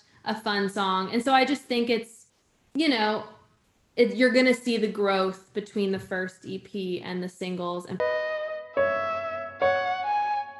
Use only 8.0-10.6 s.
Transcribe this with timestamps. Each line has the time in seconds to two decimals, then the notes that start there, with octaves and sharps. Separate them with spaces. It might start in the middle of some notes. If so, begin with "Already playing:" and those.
Already playing: B4 D#5
8.77 C#5 E5
9.61 C#5 F#5
10.04 G#5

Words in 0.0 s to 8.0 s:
a fun song. And so I just think it's you know, it, you're going to see the growth between the first EP and the singles and